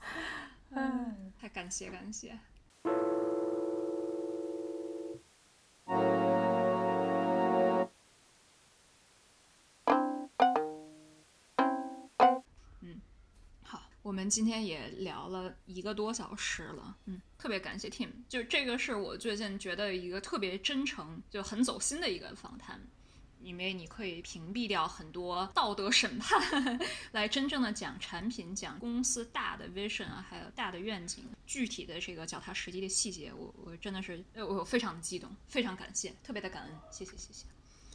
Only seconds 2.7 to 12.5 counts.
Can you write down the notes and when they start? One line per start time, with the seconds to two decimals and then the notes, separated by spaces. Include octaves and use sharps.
2.85 E4 F4 A4 B4 C#5
5.89 A2 F#3 A#3 C#4 F#4 A#5
9.87 C4 D4 E4
10.40 C4 F#5
10.56 D#3
11.59 C4 C#4 E4
12.20 B3 C4 F#5